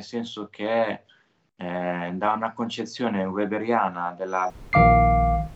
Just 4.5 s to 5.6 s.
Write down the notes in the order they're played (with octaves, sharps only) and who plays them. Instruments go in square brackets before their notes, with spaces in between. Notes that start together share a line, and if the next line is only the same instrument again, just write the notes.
[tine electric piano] A#1 D#3 F5 D6 C7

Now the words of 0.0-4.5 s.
senso che eh, da una concezione weberiana della